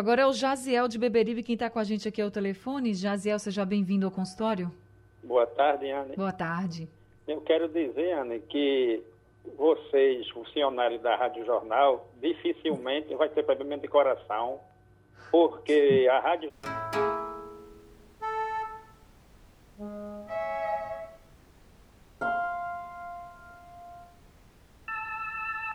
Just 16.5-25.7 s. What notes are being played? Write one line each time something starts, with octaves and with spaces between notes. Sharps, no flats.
A2 E4
A3 A#3 E4 G#4
A4
G#3
C#5 E5 G#5
F5 C6
A5 E6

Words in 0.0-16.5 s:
Agora é o Jaziel de Beberibe quem está com a gente aqui ao telefone. Jaziel, seja bem-vindo ao consultório. Boa tarde, Anne. Boa tarde. Eu quero dizer, Anne, que vocês, funcionários da Rádio Jornal, dificilmente vai ter problema de coração, porque a Rádio